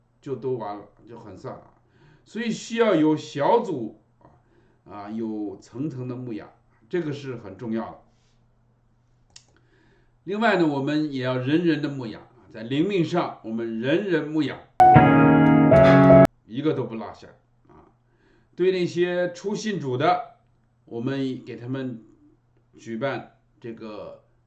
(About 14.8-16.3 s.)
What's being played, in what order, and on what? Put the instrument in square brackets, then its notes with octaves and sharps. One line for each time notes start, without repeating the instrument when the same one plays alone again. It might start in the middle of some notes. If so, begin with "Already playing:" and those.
Already playing: [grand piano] F#5
[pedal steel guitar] D#3 A#3 C#4 G#4
[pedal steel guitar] C#3 F#3 C#4 [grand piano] E5
[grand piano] E5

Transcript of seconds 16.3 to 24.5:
一个都不落下啊。对那些初信主的，我们给他们举办这个